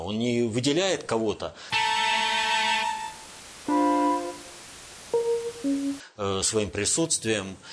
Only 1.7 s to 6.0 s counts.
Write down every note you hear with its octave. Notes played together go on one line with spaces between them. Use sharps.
A3 A5 A#5
D4 F4 C5 B5
A#4
C#4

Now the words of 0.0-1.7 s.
Он не выделяет кого-то